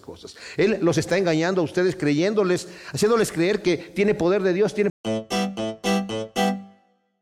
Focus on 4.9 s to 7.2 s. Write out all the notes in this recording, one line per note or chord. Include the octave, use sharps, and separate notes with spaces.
A2
G3 B3 E4 G4
A2
G3 B3 E4 G4
A2
G3 B3 E4 G4